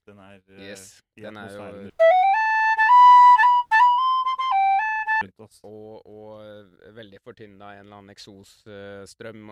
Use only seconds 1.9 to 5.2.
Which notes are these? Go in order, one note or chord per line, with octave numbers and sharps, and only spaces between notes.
E5
F#5
G5
A5
A5
B5
A5
B5
A5
B5
C6
C6
C6
G5
A5
A5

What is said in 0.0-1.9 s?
Den er eh, Yes, i den er jo-